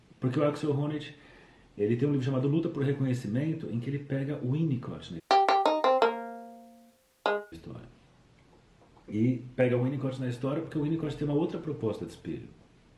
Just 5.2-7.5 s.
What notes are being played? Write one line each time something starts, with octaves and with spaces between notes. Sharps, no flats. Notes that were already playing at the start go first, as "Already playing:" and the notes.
G4
G4
D#4
C4
A#3
G#3